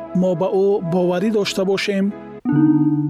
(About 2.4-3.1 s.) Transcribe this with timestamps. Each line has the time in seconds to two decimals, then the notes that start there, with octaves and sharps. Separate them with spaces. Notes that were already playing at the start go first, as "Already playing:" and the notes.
2.45 B3
2.49 D4
2.52 D3
2.56 D#4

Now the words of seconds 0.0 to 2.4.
мо ба ӯ боварӣ дошта бошем